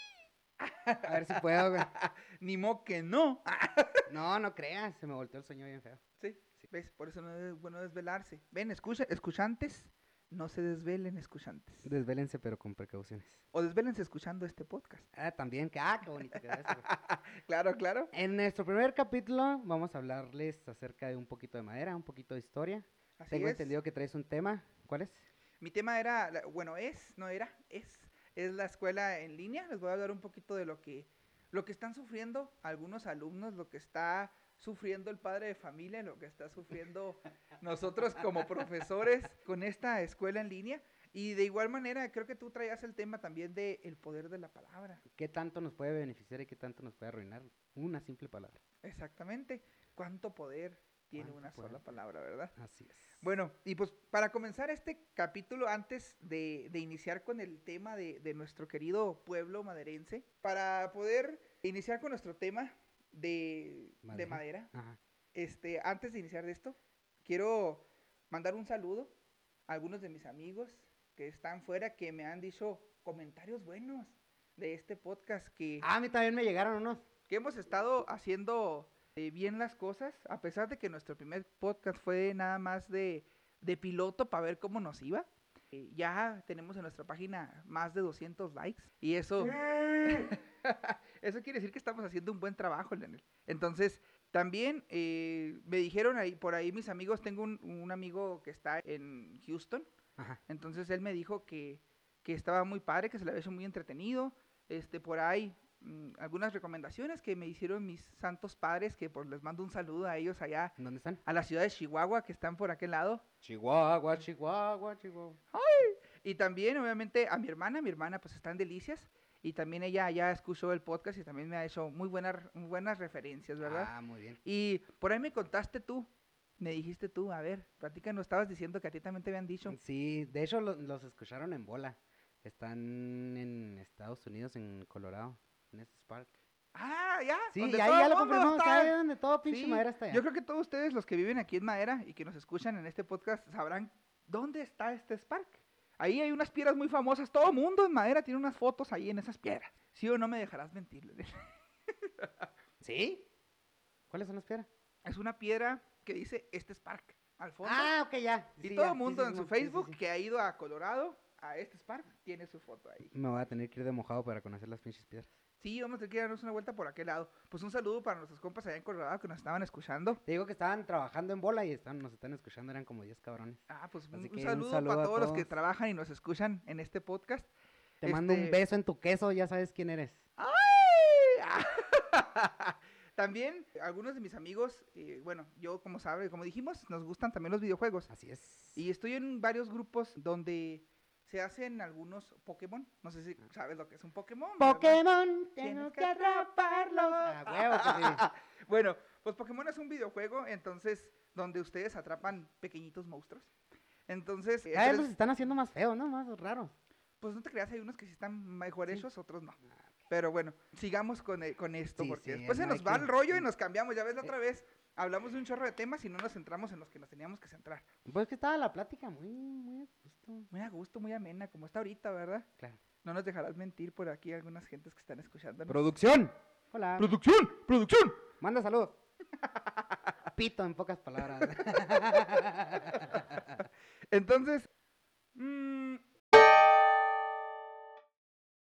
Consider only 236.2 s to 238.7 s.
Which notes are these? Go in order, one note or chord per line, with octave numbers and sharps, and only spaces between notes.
A4 D5 D#5 G5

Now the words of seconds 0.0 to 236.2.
A ver si puedo, güey. Ni mo que no. No, no creas, se me volteó el sueño bien feo. Sí, ¿ves? Por eso no es bueno desvelarse. Ven, escucha, escuchantes, no se desvelen escuchantes. Desvélense, pero con precauciones. O desvélense escuchando este podcast. Ah, también, que, ah, qué bonito güey. Claro, claro. En nuestro primer capítulo vamos a hablarles acerca de un poquito de madera, un poquito de historia. Así Tengo es. entendido que traes un tema. ¿Cuál es? Mi tema era, bueno, es, no era, es, es la escuela en línea. Les voy a hablar un poquito de lo que, lo que están sufriendo algunos alumnos, lo que está sufriendo el padre de familia, lo que está sufriendo nosotros como profesores con esta escuela en línea. Y de igual manera, creo que tú traías el tema también de el poder de la palabra. ¿Qué tanto nos puede beneficiar y qué tanto nos puede arruinar? Una simple palabra. Exactamente. ¿Cuánto poder tiene ¿Cuánto una poder? sola palabra, verdad? Así es. Bueno, y pues para comenzar este capítulo, antes de, de iniciar con el tema de, de nuestro querido pueblo maderense, para poder iniciar con nuestro tema de de Madera. madera, Ajá. este, antes de iniciar de esto, quiero mandar un saludo a algunos de mis amigos que están fuera que me han dicho comentarios buenos de este podcast que Ah, a mí también me llegaron unos. que hemos estado haciendo eh, bien las cosas, a pesar de que nuestro primer podcast fue nada más de, de piloto para ver cómo nos iba. Ya tenemos en nuestra página más de 200 likes y eso, eso quiere decir que estamos haciendo un buen trabajo, Leonel. Entonces, también eh, me dijeron ahí, por ahí mis amigos, tengo un, un amigo que está en Houston, Ajá. entonces él me dijo que, que estaba muy padre, que se le había hecho muy entretenido. Este, por ahí, mm, algunas recomendaciones que me hicieron mis santos padres, que pues les mando un saludo a ellos allá, ¿Dónde están? a la ciudad de Chihuahua, que están por aquel lado. Chihuahua, Chihuahua, Chihuahua. Y también, obviamente, a mi hermana, mi hermana pues está en Delicias. Y también ella ya escuchó el podcast y también me ha hecho muy buenas, muy buenas referencias, ¿verdad? Ah, muy bien. Y por ahí me contaste tú, me dijiste tú, a ver, platícanos, estabas diciendo que a ti también te habían dicho. Sí, de hecho lo- los escucharon en bola. Están en Estados Unidos, en Colorado, en Estes Park. Ah, ya. Sí, donde y ahí ya lo confirmamos, está- donde todo pinche Sí, madera está allá. Yo creo que todos ustedes, los que viven aquí en Madera y que nos escuchan en este podcast, sabrán dónde está este Spark. Ahí hay unas piedras muy famosas. Todo mundo en Madera tiene unas fotos ahí en esas piedras. ¿Sí o no me dejarás mentir? ¿Sí? ¿Cuáles son las piedras? Es una piedra que dice este Spark al fondo. Ah, ok, ya. y Sí, todo el mundo sí, en su Facebook que ha ido a Colorado, a este Spark, tiene su foto ahí. Me voy a tener que ir de mojado para conocer las pinches piedras. Sí, vamos a tener que darnos una vuelta por aquel lado. Pues un saludo para nuestros compas allá en Colorado que nos estaban escuchando. Te digo que estaban trabajando en bola y están, nos están escuchando, eran como 10 cabrones. Ah, pues un, un un saludo, saludo para todos los que trabajan y nos escuchan en este podcast. Te mando un Este- beso en tu queso, ya sabes quién eres. ¡Ay! también algunos de mis amigos, eh, bueno, yo como sabe, como dijimos, nos gustan también los videojuegos. Así es. Y estoy en varios grupos donde se hacen algunos Pokémon. No sé si sabes lo que es un Pokémon. Pokémon, tengo que que atraparlo. A huevo que sí. Bueno, pues Pokémon es un videojuego, entonces, donde ustedes atrapan pequeñitos monstruos. Entonces, Cada vez tres- los están haciendo más feos, ¿no? Más raros. pues no te creas, hay unos que sí están mejor Sí. hechos, otros no. Pero bueno, sigamos con, eh, con esto, Sí, porque sí, después se no nos va que- el rollo y nos cambiamos. Ya ves la otra vez, hablamos de un chorro de temas y no nos centramos en los que nos teníamos que centrar. Pues que estaba la plática muy, muy a gusto. Muy a gusto, muy amena, como está ahorita, ¿verdad? Claro. No nos dejarás mentir por aquí algunas gentes que están escuchando. Producción. Hola. ¡Producción! ¡Producción! Manda saludos. Pito en pocas palabras. Entonces, mm,